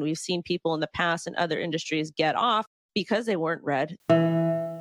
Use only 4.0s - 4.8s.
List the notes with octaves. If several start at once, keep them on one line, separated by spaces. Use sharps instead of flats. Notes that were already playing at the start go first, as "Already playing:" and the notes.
E3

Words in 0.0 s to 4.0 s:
We've seen people in the past and other industries get off because they weren't read